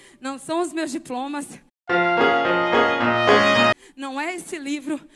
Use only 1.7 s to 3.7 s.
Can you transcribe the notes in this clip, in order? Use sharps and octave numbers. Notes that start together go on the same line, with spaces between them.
F3 F5
A#3 C#4 G#4
F3 D#5
A#3 C#4 G#4
A#2 D#5
G#3 C#4 G#4
A#2